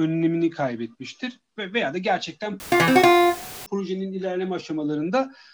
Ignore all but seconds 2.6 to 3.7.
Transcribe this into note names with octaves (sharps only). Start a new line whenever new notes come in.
F4
E3
C4
F#4
F4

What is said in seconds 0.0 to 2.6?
önlemini kaybetmiştir ve veya da gerçekten